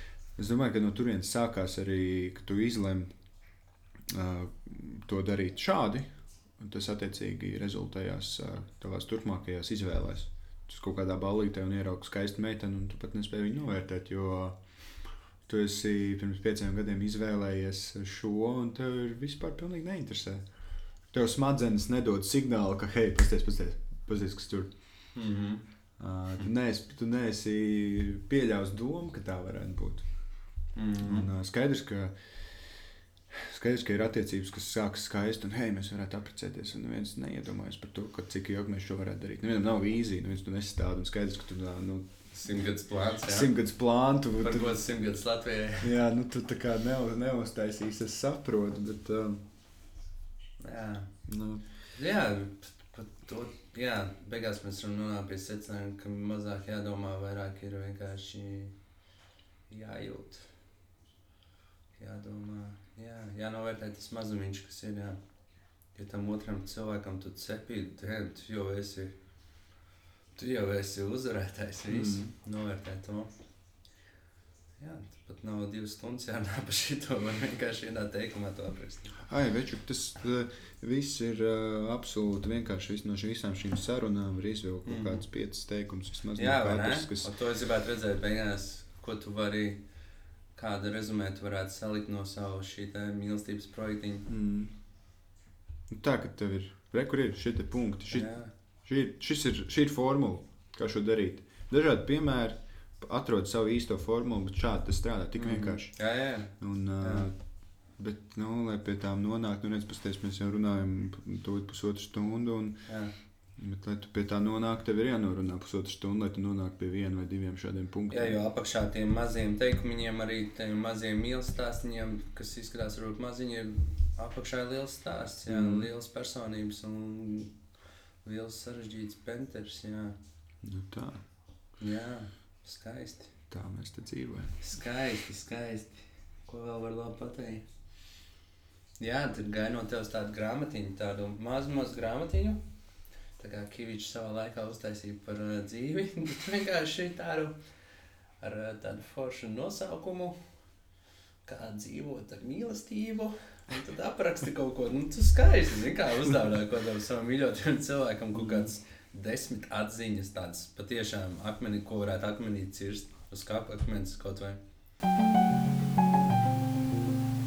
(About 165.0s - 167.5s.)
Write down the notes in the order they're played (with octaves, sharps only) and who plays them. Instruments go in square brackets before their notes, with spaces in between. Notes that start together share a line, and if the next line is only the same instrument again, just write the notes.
[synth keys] F#3 [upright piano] G5
[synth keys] A3 [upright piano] G5
[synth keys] F#3 [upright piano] F#5
[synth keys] C#3
C#3
C#3
[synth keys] F#3 [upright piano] G#5
[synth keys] C#3 [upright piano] G#5
[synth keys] A#2 [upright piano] G5
[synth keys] C4
C4
C4
A#2
C4